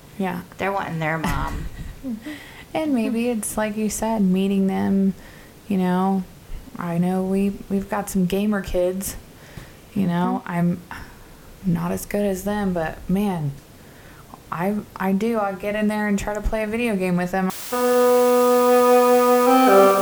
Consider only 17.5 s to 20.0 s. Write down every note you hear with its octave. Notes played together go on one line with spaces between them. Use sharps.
B3
C4
G3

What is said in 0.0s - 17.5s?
Yeah. They're wanting their mom. And maybe it's like you said, meeting them. You know, I know we we've got some gamer kids. You know, mm-hmm. I'm not as good as them, but man, I I do. I get in there and try to play a video game with them.